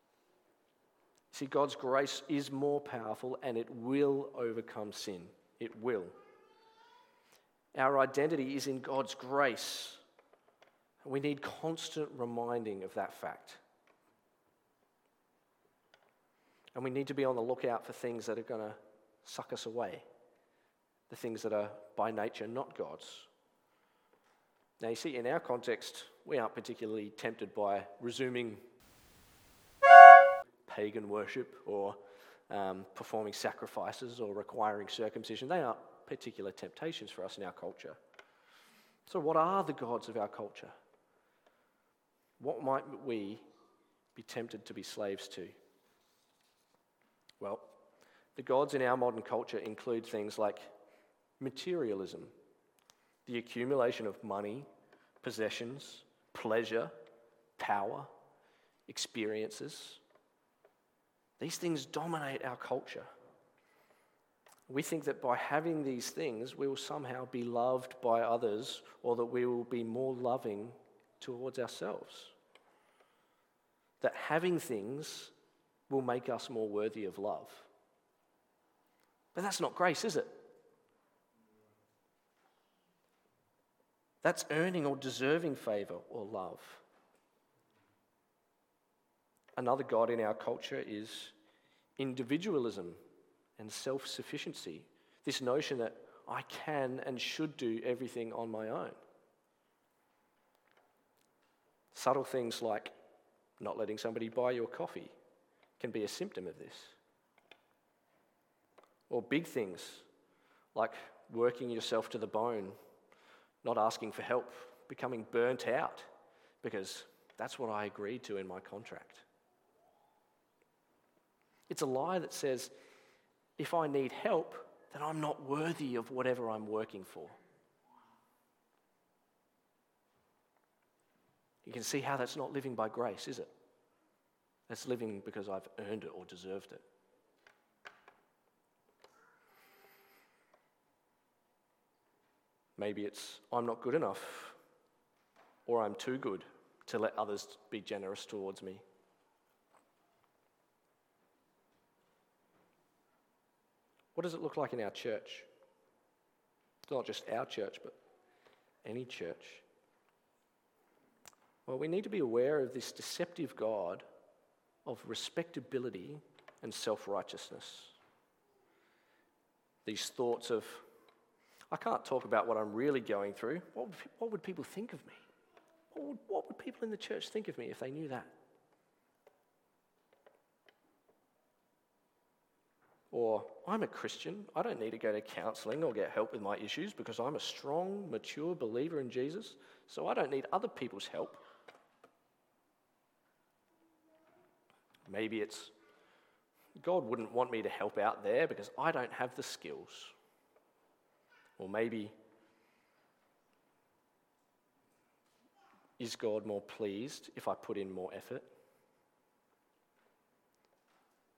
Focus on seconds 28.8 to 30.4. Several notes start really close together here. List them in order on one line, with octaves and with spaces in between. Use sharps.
C#5 F5 F#5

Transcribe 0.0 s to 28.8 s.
See, God's grace is more powerful and it will overcome sin. It will. Our identity is in God's grace. We need constant reminding of that fact. And we need to be on the lookout for things that are going to suck us away, the things that are by nature not God's. Now, you see, in our context, we aren't particularly tempted by resuming